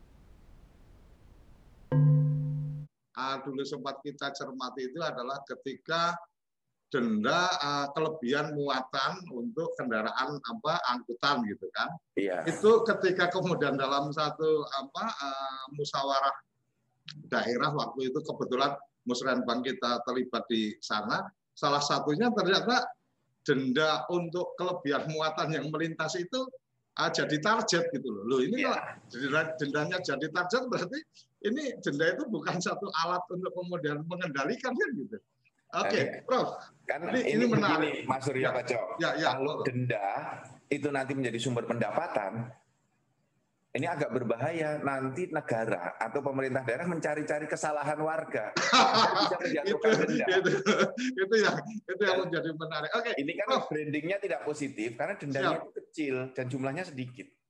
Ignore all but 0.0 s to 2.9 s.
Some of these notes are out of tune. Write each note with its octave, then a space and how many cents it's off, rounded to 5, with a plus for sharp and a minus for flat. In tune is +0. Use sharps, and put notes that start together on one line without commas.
D3 +10 C4 +0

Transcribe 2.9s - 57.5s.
uh, dulu sempat kita cermati itu adalah ketika denda uh, kelebihan muatan untuk kendaraan apa angkutan gitu kan. Iya. Itu ketika kemudian dalam satu apa uh, musyawarah daerah waktu itu kebetulan Musrenbang kita terlibat di sana, salah satunya ternyata denda untuk kelebihan muatan yang melintas itu uh, jadi target gitu loh. Loh ini yeah. kalau dendanya jadi target berarti ini denda itu bukan satu alat untuk kemudian mengendalikan kan gitu. Oke, okay, Prof. Kan ini, ini menarik, Mas Surya ya, Ya, ya, Kalau denda itu nanti menjadi sumber pendapatan, ini agak berbahaya. Nanti negara atau pemerintah daerah mencari-cari kesalahan warga, bisa menjatuhkan itu, denda. Itu, itu yang itu yang menjadi menarik. Oke. Okay, ini kan Prof. brandingnya tidak positif karena dendanya Siap. itu kecil dan jumlahnya sedikit.